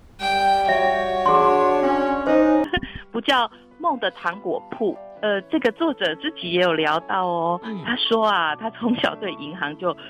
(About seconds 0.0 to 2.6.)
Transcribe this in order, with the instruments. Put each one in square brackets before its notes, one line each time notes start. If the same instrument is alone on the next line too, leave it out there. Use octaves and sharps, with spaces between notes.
[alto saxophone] G3 [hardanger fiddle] G5
[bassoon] F#4 [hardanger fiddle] C#5 [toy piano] E5
[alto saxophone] D4 [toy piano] G#4 C6
[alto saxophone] C#4
[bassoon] C#4 [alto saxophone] D#4 [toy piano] C5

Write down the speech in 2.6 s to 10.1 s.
不叫梦的糖果铺？呃，这个作者自己也有聊到哦。他说啊，他从小对银行就